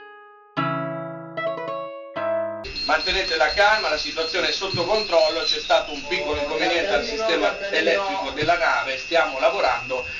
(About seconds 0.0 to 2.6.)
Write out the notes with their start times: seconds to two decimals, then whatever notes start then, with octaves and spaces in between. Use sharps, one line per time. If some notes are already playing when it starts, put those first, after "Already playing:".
Already playing: G#4
0.57 C#3 E3 C#4 E4
1.37 E5
1.47 C#5
1.57 B4
1.68 C#5
2.16 G#2 G#3 E4 E5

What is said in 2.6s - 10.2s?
mantenete la calma, la situazione è sotto controllo, c'è stato un piccolo inconveniente al sistema elettrico della nave, stiamo lavorando